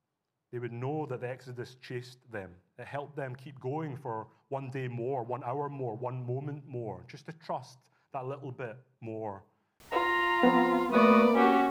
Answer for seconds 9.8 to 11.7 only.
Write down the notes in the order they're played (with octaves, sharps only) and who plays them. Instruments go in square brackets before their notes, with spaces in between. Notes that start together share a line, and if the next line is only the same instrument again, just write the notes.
[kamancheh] F4 [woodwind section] A#5
[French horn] F3 [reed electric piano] B3 C4
[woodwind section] A3 F#4 D#6 [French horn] A#3 [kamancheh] B4 D5
[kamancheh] C#4 F#4 [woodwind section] G4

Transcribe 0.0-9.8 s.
they would know that the Exodus chased them. It helped them keep going for one day more, one hour more, one moment more, just to trust that little bit more